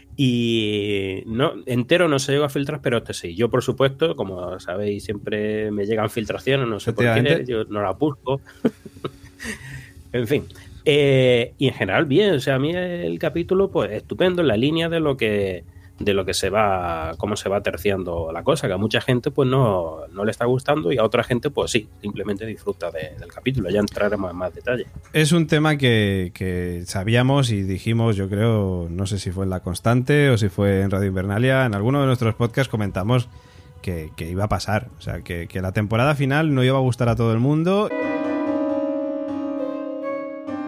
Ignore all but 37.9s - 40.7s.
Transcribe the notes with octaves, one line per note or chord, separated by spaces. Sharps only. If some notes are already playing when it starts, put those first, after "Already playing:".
Already playing: C#4 D#4 B4
C4 D4
D4 E4
C#4 D#4
C#4
C#4 D#4
C5
C#5
C4 D4